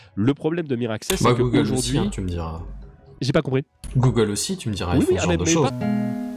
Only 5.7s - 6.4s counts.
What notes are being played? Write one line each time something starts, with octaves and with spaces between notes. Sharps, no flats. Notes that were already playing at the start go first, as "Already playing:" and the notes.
Already playing: B2
G#3 F5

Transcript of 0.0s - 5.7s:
le problème de Miraccess, Bah, c'est qu'aujourd'hui, hein, tu me diras. J'ai pas compris. Google aussi, tu me diras, Oui, oui, ah, genre mais- de mais choses.